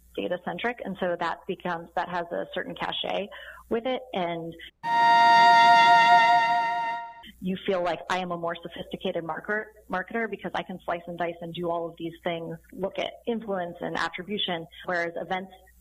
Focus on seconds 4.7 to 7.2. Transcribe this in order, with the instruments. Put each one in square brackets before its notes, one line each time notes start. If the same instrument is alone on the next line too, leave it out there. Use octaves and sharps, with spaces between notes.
[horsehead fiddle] F5 A#5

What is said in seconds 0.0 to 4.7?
data centric. And so that becomes, that has a certain cachet with it. And